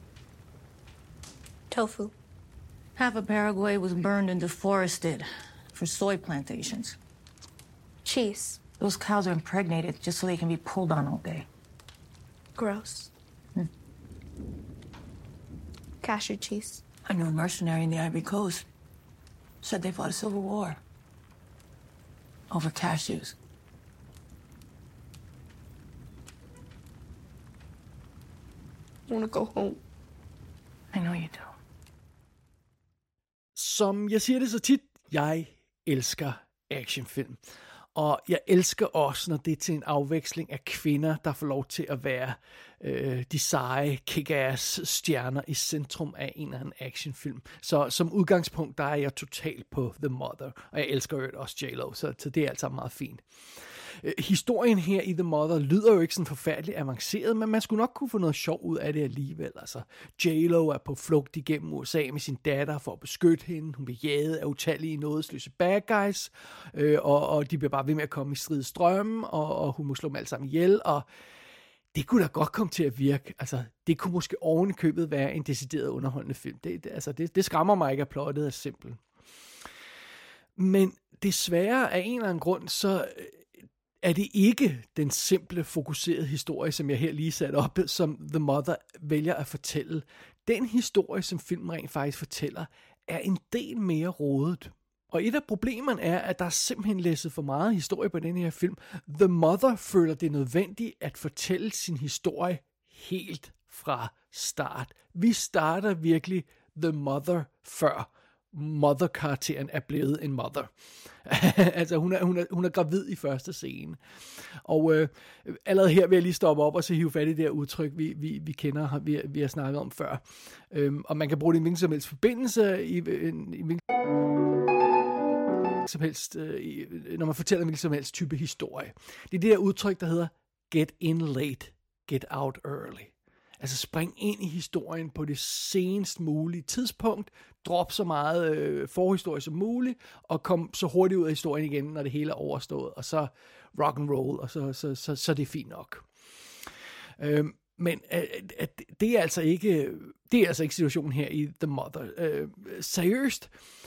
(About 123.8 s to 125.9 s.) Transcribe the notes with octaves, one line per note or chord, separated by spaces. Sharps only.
B3 F#5
D3
D3
F#4
B3
F#4 G#5
B3 A5
G#5
B3
D4
B3
F#3
F#3 A5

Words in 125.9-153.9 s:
som helst, øh, i, når man fortæller en hvilken som helst type historie. Det er det her udtryk, der hedder get in late, get out early. Altså spring ind i historien på det senest mulige tidspunkt, drop så meget øh, forhistorie som muligt, og kom så hurtigt ud af historien igen, når det hele er overstået, og så rock and roll, og så, så, så, så det er fint nok. Øhm, men øh, øh, det er altså ikke det er altså ikke situationen her i The Mother. Øh, seriøst,